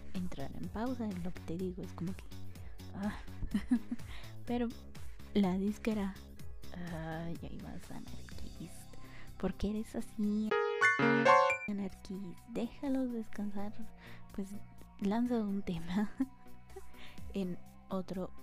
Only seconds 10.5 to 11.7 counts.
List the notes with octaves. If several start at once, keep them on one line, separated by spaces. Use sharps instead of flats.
G#4 A#4
C#6 F#6 A6 C7
C#3 A#3
C5 C#5 F#5 A5 C6 C#6
D7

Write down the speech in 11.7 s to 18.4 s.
anarquista? Déjalos descansar. Pues lanza un tema en otro